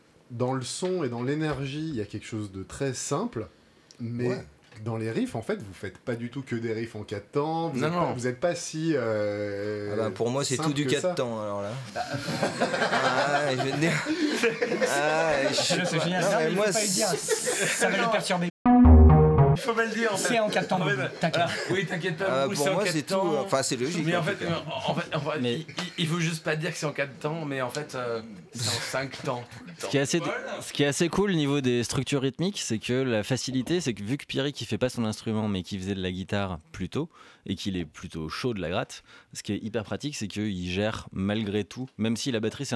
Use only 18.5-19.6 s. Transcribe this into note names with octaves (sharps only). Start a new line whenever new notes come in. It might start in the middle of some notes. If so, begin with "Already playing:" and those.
B3
D#2
D#3
C#3